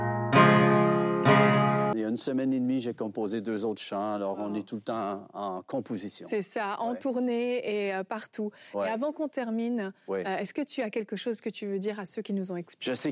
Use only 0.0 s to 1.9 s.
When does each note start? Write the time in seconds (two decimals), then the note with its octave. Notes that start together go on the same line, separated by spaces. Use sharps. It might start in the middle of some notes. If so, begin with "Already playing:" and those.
Already playing: A#2 G#3
0.33 C#3 F3 G#3
1.25 C#3 F3 G#3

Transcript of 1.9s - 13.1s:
Il y a une semaine et demie, j'ai composé deux autres chants. Alors, on Wow. est tout le temps en, en composition. C'est ça, en Ouais. tournée et euh, partout. Ouais. Et avant qu'on termine, Ouais. euh, est-ce que tu as quelque chose que tu veux dire à ceux qui nous ont écoutés? Je sais